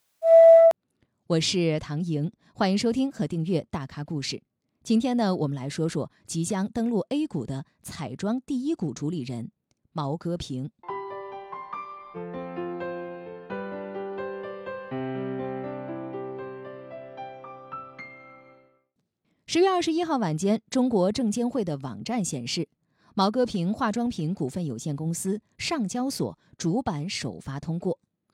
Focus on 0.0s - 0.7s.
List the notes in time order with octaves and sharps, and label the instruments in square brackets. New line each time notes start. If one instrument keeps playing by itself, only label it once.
[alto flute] E5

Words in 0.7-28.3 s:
我是唐莹，欢迎收听和订阅大咖故事。今天呢，我们来说说即将登陆 A 股的彩妆第一股主理人 毛戈平。十月二十一号晚间，中国证监会的网站显示，毛戈平化妆品股份有限公司上交所主板首发通过。